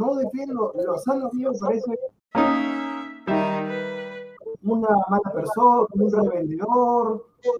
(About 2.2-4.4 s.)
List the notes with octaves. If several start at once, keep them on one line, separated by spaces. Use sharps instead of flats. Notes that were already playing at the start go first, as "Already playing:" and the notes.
A#3 C#4 D#4 E5
D#3 G3 D#4 E5
B4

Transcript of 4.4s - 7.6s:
una mala persona, un revendedor,